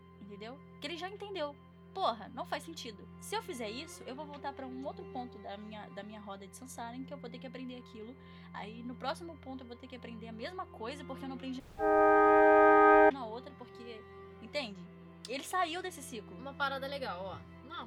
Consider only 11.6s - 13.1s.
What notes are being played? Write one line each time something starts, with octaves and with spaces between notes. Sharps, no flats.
D#4 G#4 D#5 G5